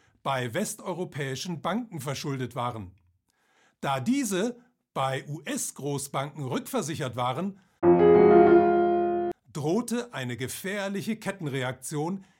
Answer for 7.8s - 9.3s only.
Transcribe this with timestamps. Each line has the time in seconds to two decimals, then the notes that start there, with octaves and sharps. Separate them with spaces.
7.83 F2 F4
7.99 G#4
8.14 G#3 F#4
8.30 F4
8.47 F4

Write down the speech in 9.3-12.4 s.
drohte eine gefährliche Kettenreaktion